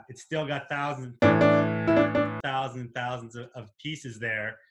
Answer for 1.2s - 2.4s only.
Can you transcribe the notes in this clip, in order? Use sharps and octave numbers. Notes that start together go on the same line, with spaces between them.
A2 E3 D4
D4
E4
D4
D4